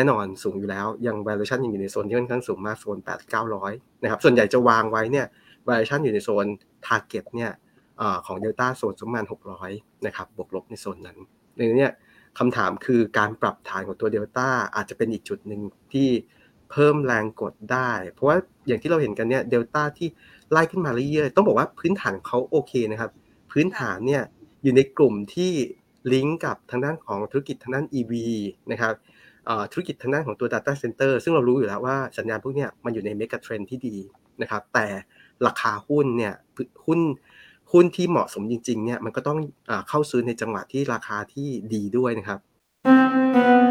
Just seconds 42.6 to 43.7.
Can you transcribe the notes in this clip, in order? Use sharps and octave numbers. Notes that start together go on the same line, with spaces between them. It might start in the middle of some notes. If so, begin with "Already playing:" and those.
C4
B3